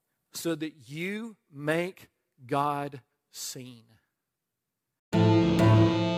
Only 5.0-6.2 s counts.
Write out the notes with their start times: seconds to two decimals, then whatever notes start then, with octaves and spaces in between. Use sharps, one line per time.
5.13 A2 F3
5.43 D2
5.59 A2
5.74 F3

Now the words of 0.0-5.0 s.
so that you make God seen.